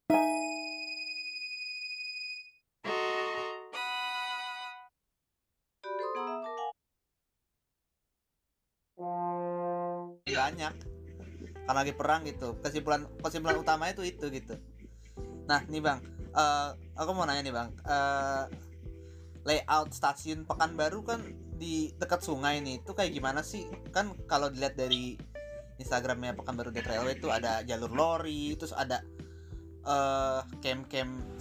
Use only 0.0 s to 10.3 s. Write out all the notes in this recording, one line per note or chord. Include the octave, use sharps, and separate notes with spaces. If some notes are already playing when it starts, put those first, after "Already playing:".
D#4 E5 G#5 D#7
F#4 A4 D#5 A#5 C6 C#6
F#5 B5 D#6
F#4 G4 D5 B5
A4 C5 C6 D#6
B3 G#4 F#5 A#5 D#6 E6
E5
A#4 A5 D6
F5 F#5 G#5
F3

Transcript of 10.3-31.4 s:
Iya. banyak. Karena lagi perang gitu. Kesimpulan kesimpulan utamanya tuh itu gitu. Nah nih bang eh, aku mau nanya nih bang Eh, layout stasiun Pekanbaru kan di dekat sungai nih itu kayak gimana sih? Kan kalau dilihat dari Instagramnya Pekanbaru Dead Railway itu ada jalur lori terus ada eh camp-camp